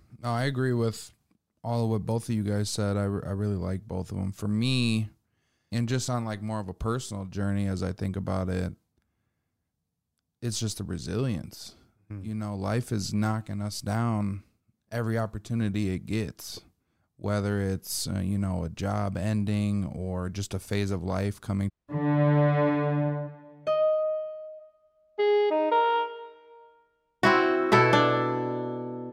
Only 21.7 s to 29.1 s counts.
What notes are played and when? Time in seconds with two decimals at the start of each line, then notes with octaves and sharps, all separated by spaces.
21.93 D3
23.67 D#5
25.19 G#4
25.51 D#4
25.71 A#4
27.23 C4 E4 F#4
27.72 B2 E4 A4
27.93 D4